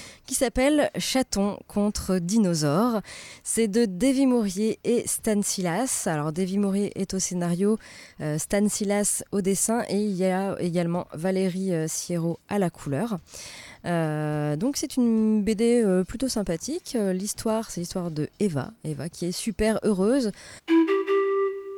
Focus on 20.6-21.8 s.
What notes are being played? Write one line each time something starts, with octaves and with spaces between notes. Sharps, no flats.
E4
G4
G4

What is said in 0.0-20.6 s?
qui s'appelle Chaton contre dinosaures. C'est de Davy Mourier et Stan Silas. Alors, Davy Mourier est au scénario, Stan Silas au dessin et il y a également Valérie Sierro à la couleur. Euh, donc c'est une BD euh, plutôt sympathique. Euh, l'histoire, c'est l'histoire de Eva, Eva qui est super heureuse